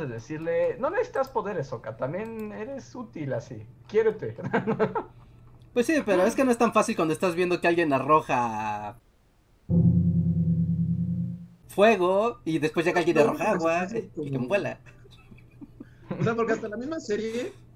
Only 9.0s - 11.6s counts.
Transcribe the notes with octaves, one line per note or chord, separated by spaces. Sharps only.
F#2 B2 D3 E3 F3